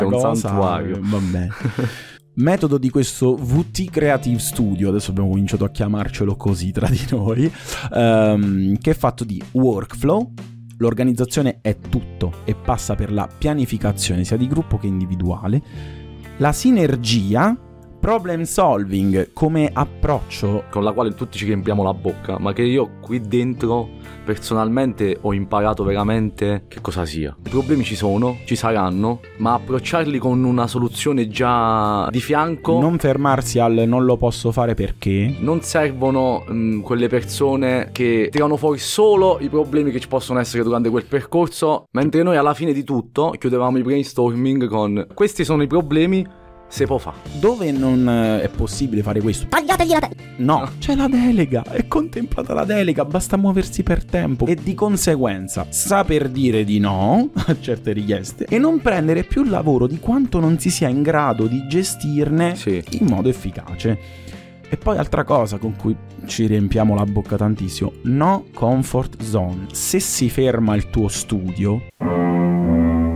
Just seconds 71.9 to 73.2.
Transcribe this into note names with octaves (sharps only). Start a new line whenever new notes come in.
F2
E2